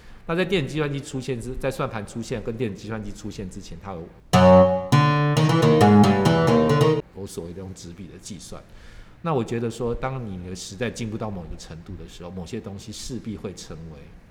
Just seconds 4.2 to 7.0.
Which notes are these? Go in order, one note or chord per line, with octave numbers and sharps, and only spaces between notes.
F#2 F#3
D3
D#3
E3
D#2 D#3
G#2 G#3
G2 G3
E2 E3
D#2 D#3
D3
D#3